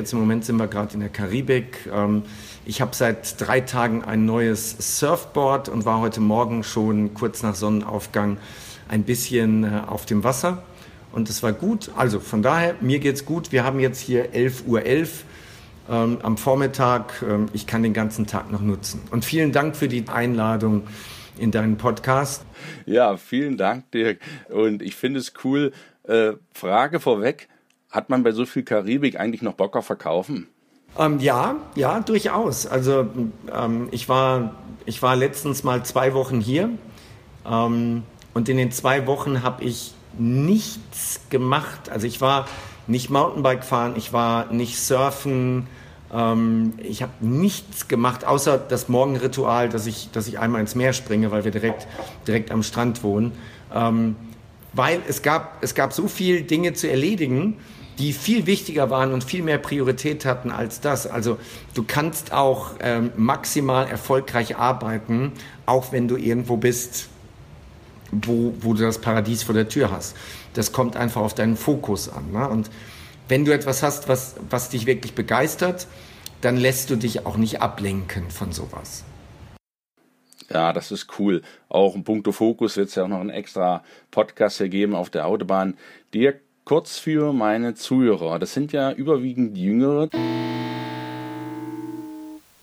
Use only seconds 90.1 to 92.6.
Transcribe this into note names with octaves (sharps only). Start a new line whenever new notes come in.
B2 B3 D#4 E4 A4